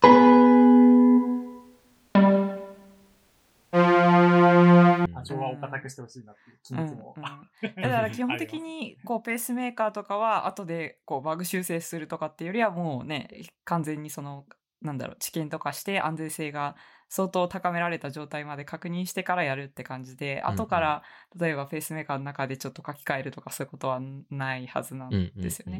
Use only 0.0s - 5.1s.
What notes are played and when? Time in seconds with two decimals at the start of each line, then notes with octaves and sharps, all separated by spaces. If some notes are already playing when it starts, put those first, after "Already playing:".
0.04 B3 G#4 B4
2.15 G3
3.73 F3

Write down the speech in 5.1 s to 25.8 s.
うん多少はお堅くしてほしいなっていう気うん持ちも。うんだから基本的に、こう、ペースメーカーとかは、後で、こう、バグ修正するとかっていうよりは、もうね、完全にその、なんだろう、知見とかして安全性が相当高められた状態まで確認してからやるって感じで、後から、例えばペースメーカーの中でちょっと書き換えるとかそういうことはないはずなんですよね。